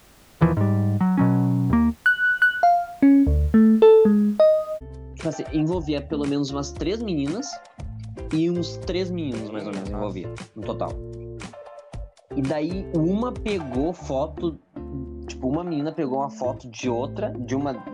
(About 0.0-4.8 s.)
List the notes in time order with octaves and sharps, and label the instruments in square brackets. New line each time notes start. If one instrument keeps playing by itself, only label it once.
[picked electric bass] D#1 D#2 E3 F3
G#2 G3
F#3
B2 F#3 C#4
D#2 A#3
[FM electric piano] F#6
F#6
F5
C#4
D2
A3
A4
G#3
D#5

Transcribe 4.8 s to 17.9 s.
tipo assim, envolvia pelo menos umas três meninas e uns três meninos, mais ou menos, envolvia, no total. E daí uma pegou foto, tipo, uma menina pegou uma foto de outra, de uma